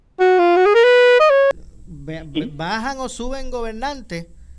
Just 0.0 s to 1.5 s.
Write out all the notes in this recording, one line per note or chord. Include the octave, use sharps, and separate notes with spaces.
F#4
F4
F#4
G#4
A#4
B4
D#5
C#5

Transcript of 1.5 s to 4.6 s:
Bajan o suben gobernantes